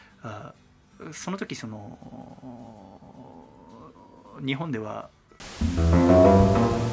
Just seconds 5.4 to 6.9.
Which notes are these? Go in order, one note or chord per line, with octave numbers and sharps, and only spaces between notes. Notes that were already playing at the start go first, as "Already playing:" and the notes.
F2
E2
F2
F#2
G2
A2
A#2
A#2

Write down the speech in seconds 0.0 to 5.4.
あその時その日本では